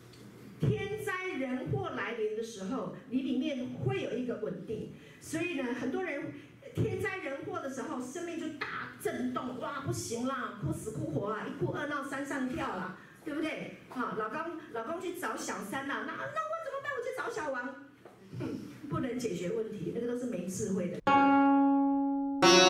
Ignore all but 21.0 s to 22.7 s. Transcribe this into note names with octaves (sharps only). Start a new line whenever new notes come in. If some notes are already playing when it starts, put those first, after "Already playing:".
C#4
F#3 F4